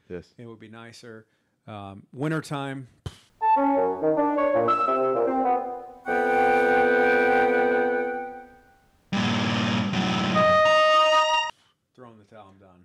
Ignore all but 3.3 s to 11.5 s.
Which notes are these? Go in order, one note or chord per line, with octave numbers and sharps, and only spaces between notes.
A5
C#4
F#2
D#3
D4
C#5
A#2
E6
C3
A#2
C4
B3
F2 B3 B4 F#5 G5
G2 A#2
F#2 A2
D#5
A#5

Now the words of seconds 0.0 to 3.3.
Yes. It would be nicer. Um, wintertime,